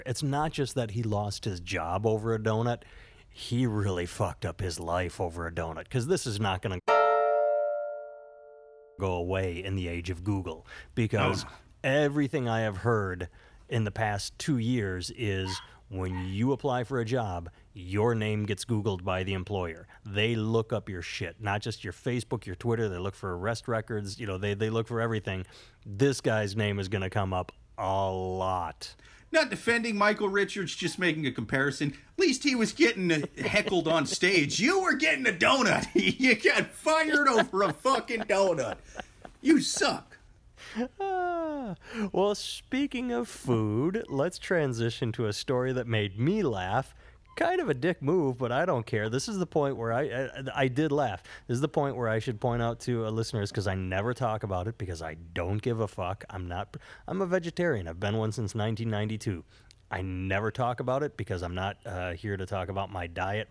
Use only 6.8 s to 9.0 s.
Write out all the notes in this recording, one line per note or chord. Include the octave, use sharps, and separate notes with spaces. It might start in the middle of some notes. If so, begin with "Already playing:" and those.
A4 D5 E5 F5 A#5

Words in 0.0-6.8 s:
It's not just that he lost his job over a donut. He really fucked up his life over a donut because this is not going to